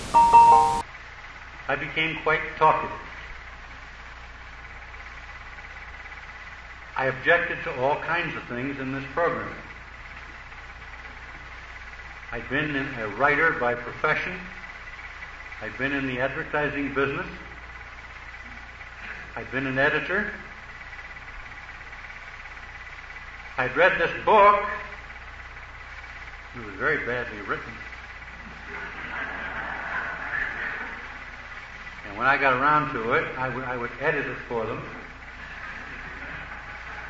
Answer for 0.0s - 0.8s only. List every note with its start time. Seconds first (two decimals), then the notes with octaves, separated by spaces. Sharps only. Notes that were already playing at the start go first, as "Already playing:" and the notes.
0.14 D4 A#5 D6
0.33 A#4 A#5 D6
0.47 A#5
0.52 A#4 G5 C6